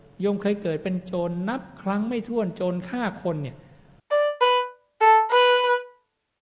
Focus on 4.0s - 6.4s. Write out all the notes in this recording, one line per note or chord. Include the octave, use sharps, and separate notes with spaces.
D5
B4
A4
B4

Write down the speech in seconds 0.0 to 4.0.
โยมเคยเกิดเป็นโจรนับครั้งไม่ถ้วนโจรฆ่าคนเนี่ย